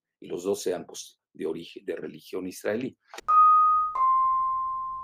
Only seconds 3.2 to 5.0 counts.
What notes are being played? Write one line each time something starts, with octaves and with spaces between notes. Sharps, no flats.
D#6
C6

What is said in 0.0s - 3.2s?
Y los dos sean pues, de origen, de religión israelí.